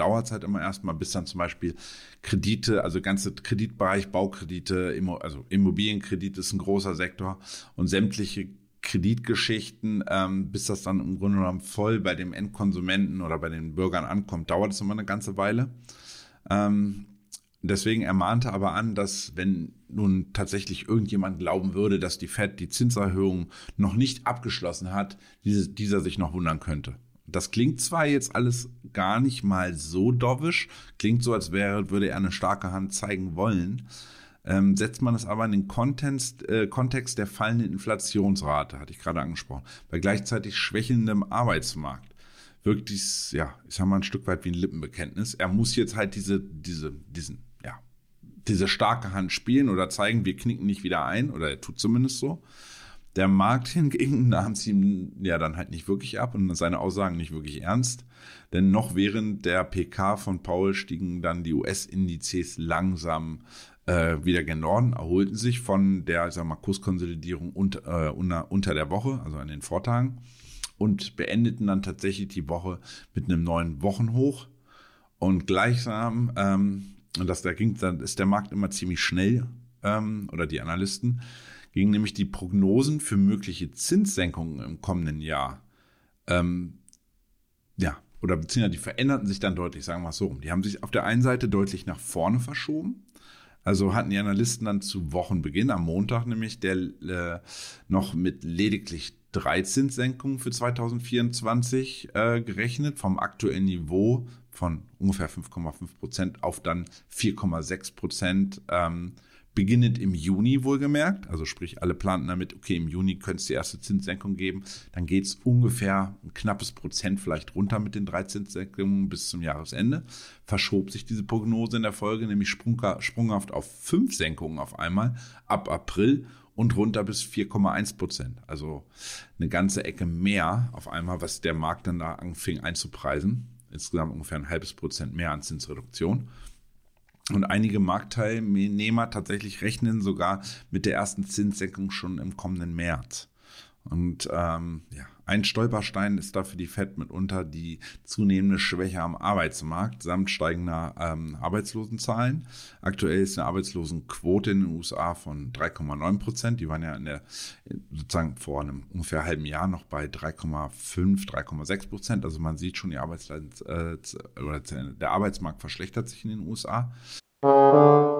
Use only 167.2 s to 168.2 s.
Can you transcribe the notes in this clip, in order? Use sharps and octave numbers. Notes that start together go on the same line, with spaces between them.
C#3
D3